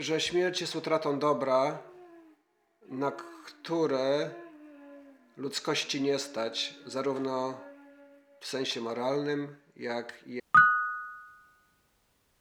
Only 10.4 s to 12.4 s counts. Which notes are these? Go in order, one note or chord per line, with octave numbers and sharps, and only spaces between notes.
D#6 F#6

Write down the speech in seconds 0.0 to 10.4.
że śmierć jest utratą dobra, na które ludzkości nie stać, zarówno w sensie moralnym, jak i